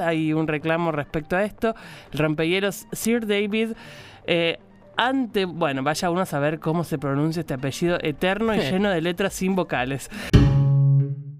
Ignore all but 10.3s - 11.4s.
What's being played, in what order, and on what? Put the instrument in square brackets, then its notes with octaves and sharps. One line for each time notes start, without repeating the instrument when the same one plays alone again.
[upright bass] C#3